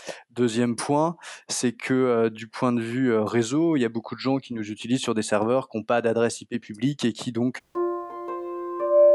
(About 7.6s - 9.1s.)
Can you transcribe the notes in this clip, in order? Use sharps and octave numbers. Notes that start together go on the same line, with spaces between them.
F4
C6
C5
D5